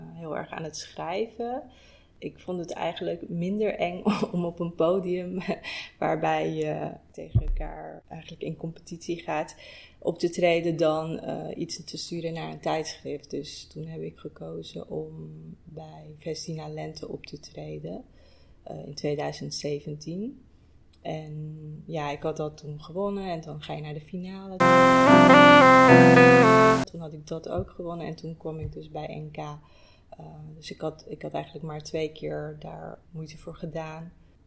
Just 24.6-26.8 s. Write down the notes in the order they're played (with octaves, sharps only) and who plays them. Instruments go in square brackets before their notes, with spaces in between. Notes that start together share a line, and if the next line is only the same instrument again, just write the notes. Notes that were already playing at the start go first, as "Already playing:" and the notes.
Already playing: [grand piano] C2 C3 F3 [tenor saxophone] C4
[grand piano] C2 C3 F3 [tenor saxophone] D4
[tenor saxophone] C4
D4
C4
[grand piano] C2 C3 F3 [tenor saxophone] B3
[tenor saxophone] B3
A3